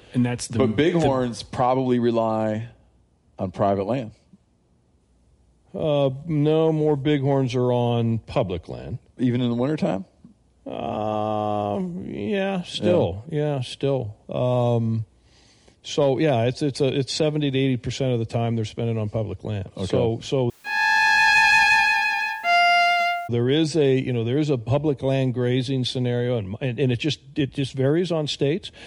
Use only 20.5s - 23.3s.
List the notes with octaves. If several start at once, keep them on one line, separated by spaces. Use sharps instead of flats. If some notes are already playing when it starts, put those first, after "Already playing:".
G#5 A5
F5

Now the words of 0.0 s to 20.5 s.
and that's the but bighorns probably rely on private land. Uh, no, more bighorns are on public land. Even in the wintertime? Um, yeah, still, yeah, still. Um, so yeah, it's it's a it's seventy to eighty percent of the time they're spending on public land. Okay. So so